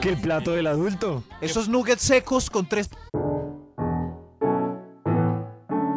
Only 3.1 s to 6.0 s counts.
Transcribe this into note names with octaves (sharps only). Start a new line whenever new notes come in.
E1 D2 D3 G#3 D4
E1 E2 B2
B2 F#3 C#4 E4 A4
A2 E3 B3
F#2 D3 A3